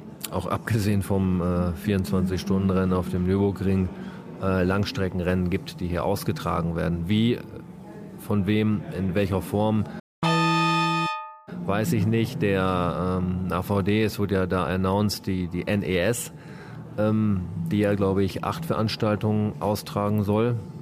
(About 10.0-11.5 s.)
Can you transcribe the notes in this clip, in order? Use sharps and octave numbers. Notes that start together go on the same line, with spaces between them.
E3 D#5 A5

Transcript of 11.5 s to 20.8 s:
weiß ich nicht. Der ähm, AVD, es wurde ja da announced, die, die NES, ähm, die ja, glaube ich, acht Veranstaltungen austragen soll.